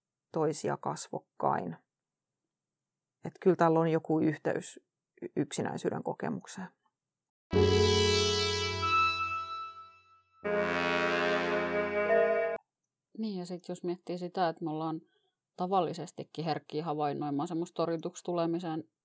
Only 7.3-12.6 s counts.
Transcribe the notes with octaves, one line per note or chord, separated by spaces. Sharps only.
F#2 A3 E4 F#4 G#4
E6
F2 G#3
A#4 E5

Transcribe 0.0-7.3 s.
toisia kasvokkain. Että kyllä tällä on joku yhteys yksinäisyyden kokemukseen.